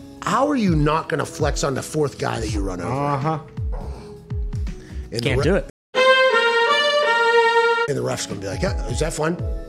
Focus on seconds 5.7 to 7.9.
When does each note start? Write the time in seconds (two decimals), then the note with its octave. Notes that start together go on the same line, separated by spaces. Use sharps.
5.95 C5
6.32 A#4
6.69 D5
7.05 A#4